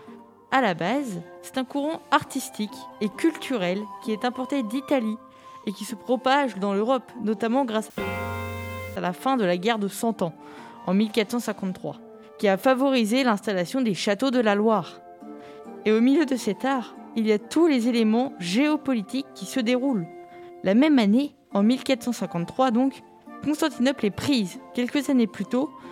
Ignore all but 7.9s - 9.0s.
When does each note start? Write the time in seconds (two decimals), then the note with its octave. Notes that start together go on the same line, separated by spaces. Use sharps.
7.98 F#2 G#3 A#3 G4 G#4 A#4 C5